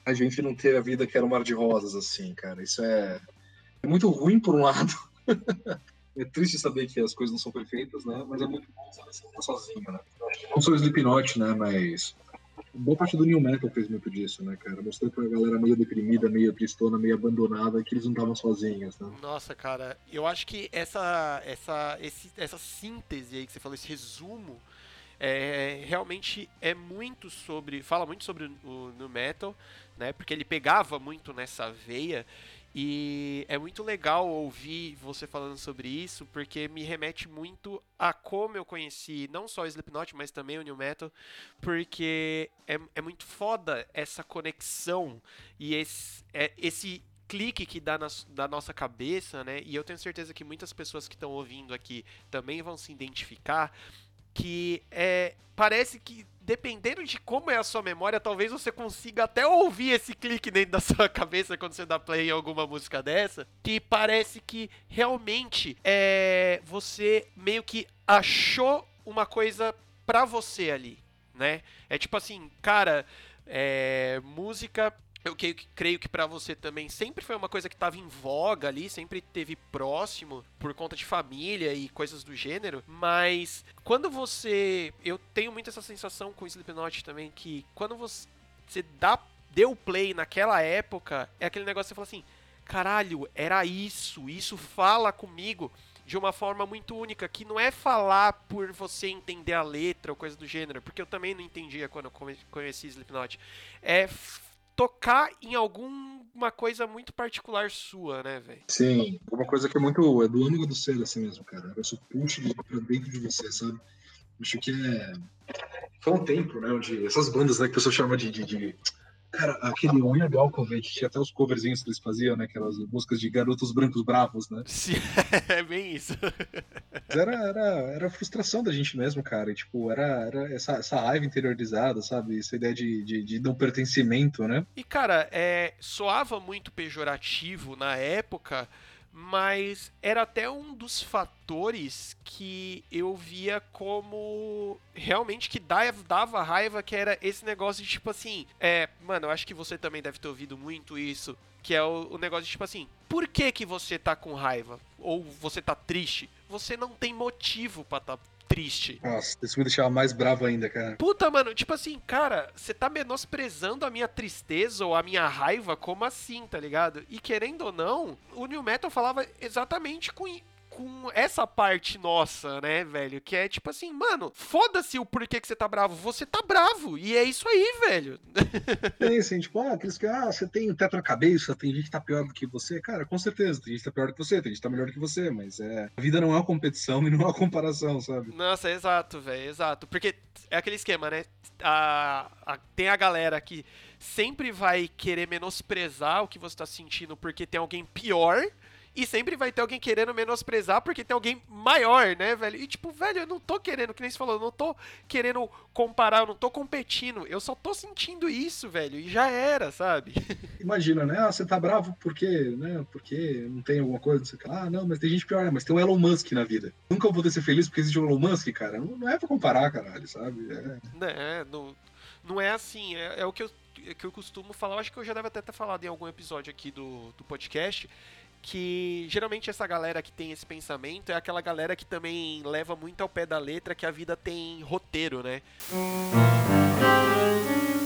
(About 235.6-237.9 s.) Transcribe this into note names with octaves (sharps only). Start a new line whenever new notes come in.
F#3
A#2 E3 A#3
G2 D3
G#2 C4 G4
G#3
C#4 D4